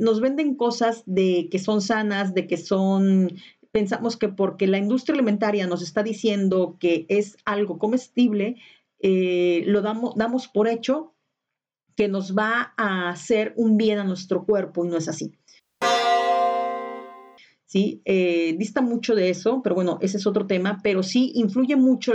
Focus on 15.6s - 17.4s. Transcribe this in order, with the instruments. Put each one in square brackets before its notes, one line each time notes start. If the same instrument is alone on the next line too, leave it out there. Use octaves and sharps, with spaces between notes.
[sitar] A#3 C4 G4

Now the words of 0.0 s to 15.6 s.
Nos venden cosas de que son sanas, de que son, pensamos que porque la industria alimentaria nos está diciendo que es algo comestible, eh, lo damos, damos por hecho que nos va a hacer un bien a nuestro cuerpo y no es así.